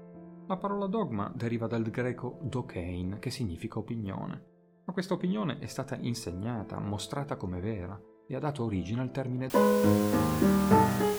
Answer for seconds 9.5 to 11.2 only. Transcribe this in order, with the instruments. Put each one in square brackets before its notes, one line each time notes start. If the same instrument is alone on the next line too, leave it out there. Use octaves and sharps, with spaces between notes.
[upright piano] G#3 B4
G#2
D#2
G3
B1 A4
G#4